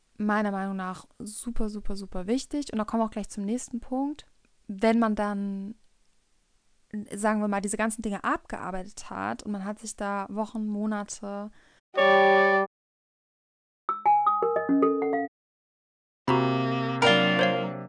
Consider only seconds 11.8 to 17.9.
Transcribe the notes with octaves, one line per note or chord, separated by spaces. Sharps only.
G3 C#5 D5
E6
G#5
D#6
A#4
D#5
C#4
A4
F#5
F5
C3 A#3 F#4 A#5 B5
F#3 A#3 D4 F4 A#4 D5 G5 B5
C5 C#5 F5